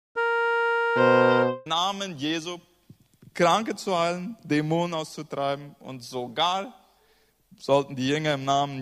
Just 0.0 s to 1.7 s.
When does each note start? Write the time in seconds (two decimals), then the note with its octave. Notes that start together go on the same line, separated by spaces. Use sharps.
0.16 A#4
0.96 B2 C5